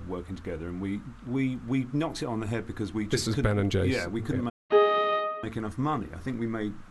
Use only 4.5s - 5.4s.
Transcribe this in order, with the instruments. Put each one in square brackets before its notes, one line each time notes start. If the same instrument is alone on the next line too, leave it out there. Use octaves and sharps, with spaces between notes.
[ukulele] G#4 [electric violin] D#5